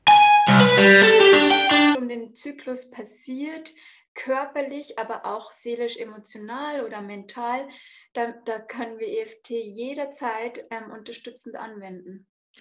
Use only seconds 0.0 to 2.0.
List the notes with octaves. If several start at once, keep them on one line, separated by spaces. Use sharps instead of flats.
G#5
C2
B4
G3
A4
G4
D4
G5
D4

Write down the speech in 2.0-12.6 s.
um den Zyklus passiert, körperlich, aber auch seelisch, emotional oder mental, da, da können wir EFT jederzeit ähm, unterstützend anwenden